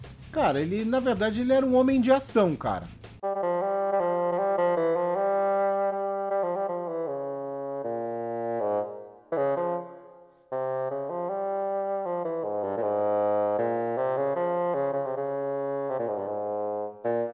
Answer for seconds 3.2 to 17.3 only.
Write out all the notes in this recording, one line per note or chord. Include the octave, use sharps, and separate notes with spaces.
G3
G3
F3
G3
G3
F3
F3
G3
F3
E3
F3
G3
G3
G3
F3
G3
F3
E3
C#3
A#2
G#2
E3
C#3
F3
C3
C#3
F3
G3
F3
E3
G#2
G2
A#2
G#2
A#2
C3
C#3
F3
C#3
C#3
C3
C#3
C3
A#2
G#2
G2
G#2
A#2